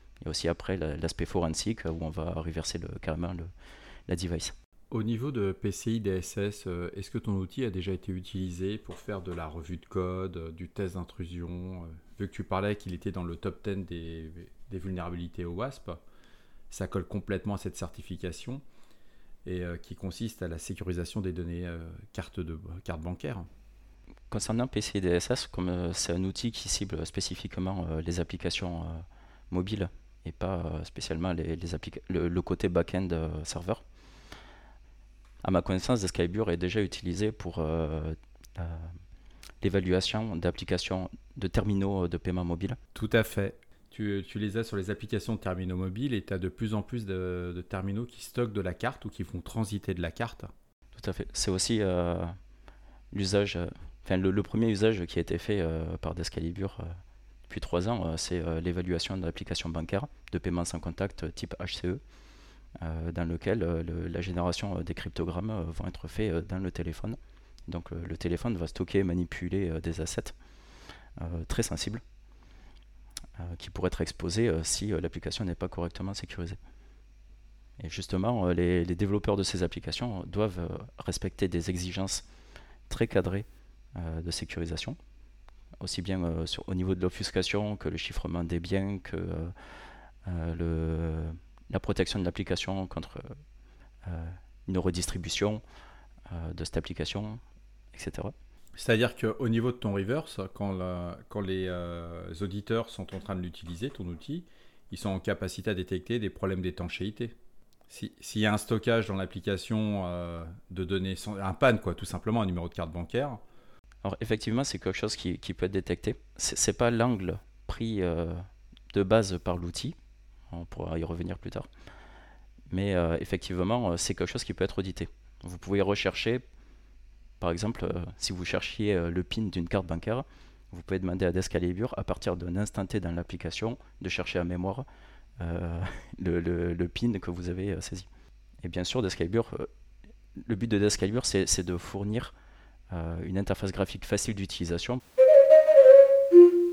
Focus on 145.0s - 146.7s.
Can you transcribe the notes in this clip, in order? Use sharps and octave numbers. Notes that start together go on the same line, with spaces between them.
C5
D#5
C#5
D#5
D#5
C#5
C5
C#5
F4